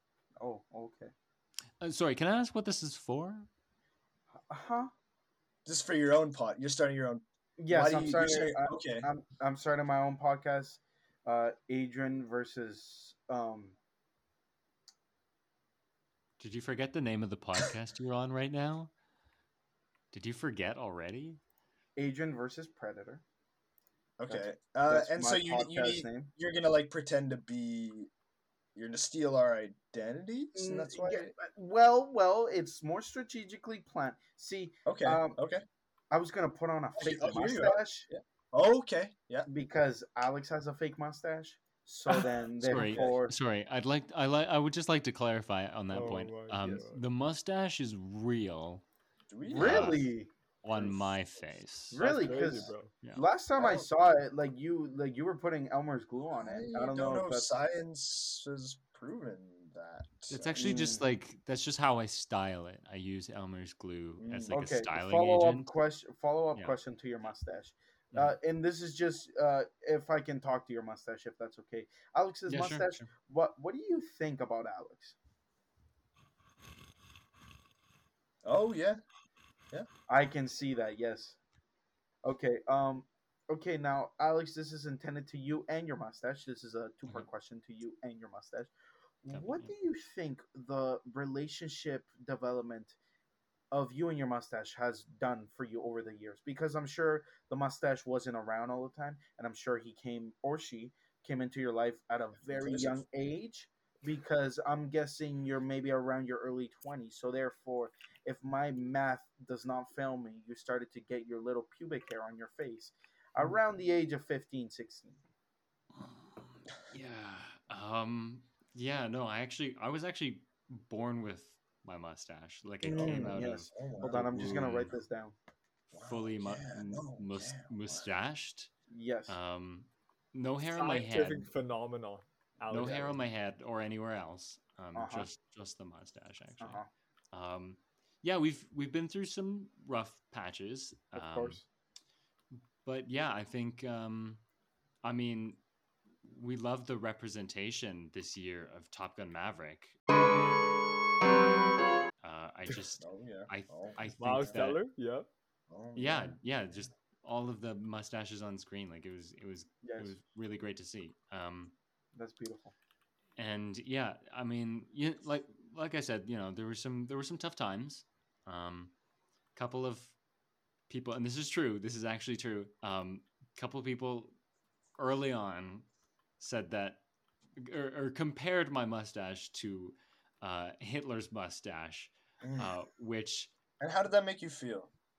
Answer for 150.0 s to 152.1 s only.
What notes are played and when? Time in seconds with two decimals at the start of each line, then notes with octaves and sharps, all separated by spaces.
150.09 D3 G#3 B4 B5 C#6
151.21 F#3 G3 C4 B4
151.58 B5
151.78 F4 G#4 C#5